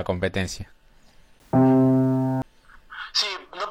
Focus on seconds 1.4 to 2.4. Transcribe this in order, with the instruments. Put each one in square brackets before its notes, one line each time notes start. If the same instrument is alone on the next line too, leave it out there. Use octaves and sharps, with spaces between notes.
[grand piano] C3